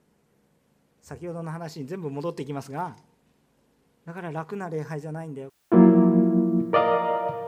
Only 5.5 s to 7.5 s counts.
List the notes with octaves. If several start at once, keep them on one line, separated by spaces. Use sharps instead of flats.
F3 F#3 A#3 E4 F4
A#4 D5 D#5 F5 A#5